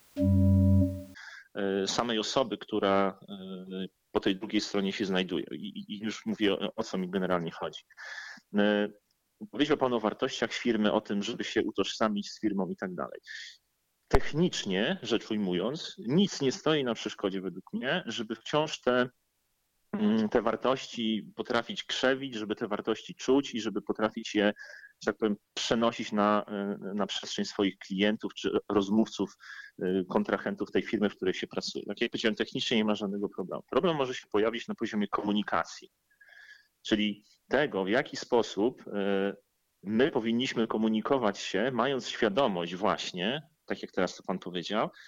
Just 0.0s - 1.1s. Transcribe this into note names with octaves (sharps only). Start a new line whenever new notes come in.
F#2 G3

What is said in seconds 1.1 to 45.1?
e, samej osoby, która e, po tej drugiej stronie się znajduje. I, już mówię o, o co mi generalnie chodzi. Powiedział Pan o wartościach firmy, o tym, żeby się utożsamić z firmą i tak dalej. Technicznie rzecz ujmując, nic nie stoi na przeszkodzie według mnie, żeby wciąż te Mm, te wartości potrafić krzewić, żeby te wartości czuć i żeby potrafić je, że tak powiem, przenosić na, y, na przestrzeń swoich klientów czy rozmówców, y, kontrahentów tej firmy, w której się pracuje. Tak jak powiedziałem, technicznie nie ma żadnego problemu. Problem może się pojawić na poziomie komunikacji, czyli tego, w jaki sposób y, my powinniśmy komunikować się, mając świadomość właśnie, tak jak teraz to Pan powiedział,